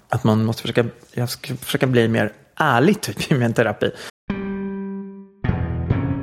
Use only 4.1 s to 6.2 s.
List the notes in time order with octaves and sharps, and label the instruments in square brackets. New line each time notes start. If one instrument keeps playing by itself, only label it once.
[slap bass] G3
E2 B2
F2 C3 E3 C#4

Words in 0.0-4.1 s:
Att man måste försöka, jag ska försöka bli mer ärlig typ, i min terapi.